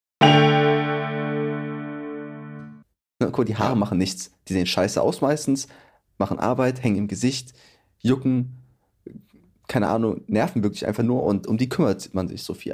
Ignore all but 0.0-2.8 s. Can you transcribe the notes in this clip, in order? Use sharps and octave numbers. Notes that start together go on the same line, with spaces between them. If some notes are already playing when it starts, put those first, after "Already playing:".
D3 A3 G5 F7